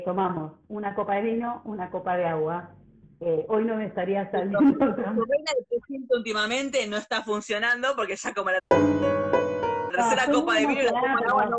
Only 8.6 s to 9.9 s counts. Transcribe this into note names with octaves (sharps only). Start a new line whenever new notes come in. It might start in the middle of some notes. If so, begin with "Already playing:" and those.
G1 G2 D#3 G#3 B4
C#5
B4
A#4